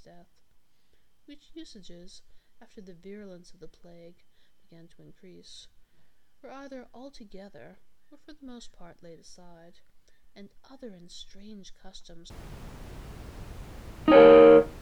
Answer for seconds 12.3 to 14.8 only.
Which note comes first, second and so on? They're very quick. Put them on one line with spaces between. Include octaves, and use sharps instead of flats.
D#4 C#5 A#4